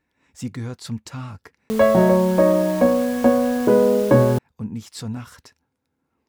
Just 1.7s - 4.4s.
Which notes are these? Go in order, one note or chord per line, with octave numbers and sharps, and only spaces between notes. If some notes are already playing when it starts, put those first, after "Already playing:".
Already playing: A3
C#5 E5
F#3 D#5
C#5
D#4 C#5
B3 C#5
B3 C#5
G#3 B4
B2 C#5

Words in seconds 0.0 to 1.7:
Sie gehört zum Tag